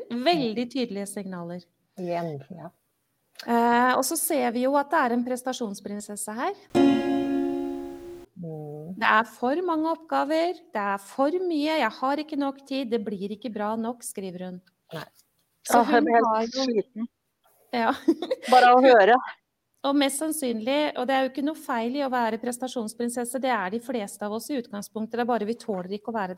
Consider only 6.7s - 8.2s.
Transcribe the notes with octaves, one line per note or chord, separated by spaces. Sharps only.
C#4 F4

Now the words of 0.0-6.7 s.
Veldig tydelige signaler. Igjen, ja. Eh, og så ser vi jo at det er en prestasjonsprinsesse her.